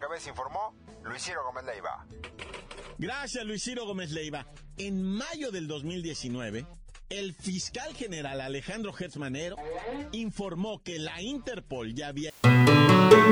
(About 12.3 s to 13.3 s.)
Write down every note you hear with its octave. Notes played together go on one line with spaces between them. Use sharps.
B2
D3
F#3
A3